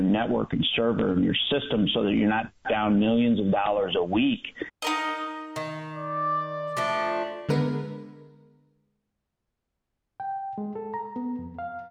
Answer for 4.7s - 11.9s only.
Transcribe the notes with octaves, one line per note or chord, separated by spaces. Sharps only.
D#4 A#4 D#5
D#3
D5
F3 A3 D4
D3 G#3 B3 A#4 B4
G5
G#3
A4
A#5
B3
F2
F5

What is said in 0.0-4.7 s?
your network and server and your system so that you're not down millions of dollars a week